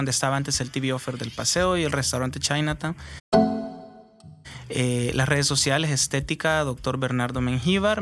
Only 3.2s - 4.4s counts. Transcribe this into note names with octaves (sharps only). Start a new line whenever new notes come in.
A1 F2 A3 F#5 C6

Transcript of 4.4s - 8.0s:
Eh, las redes sociales, estética, doctor Bernardo Mengíbar,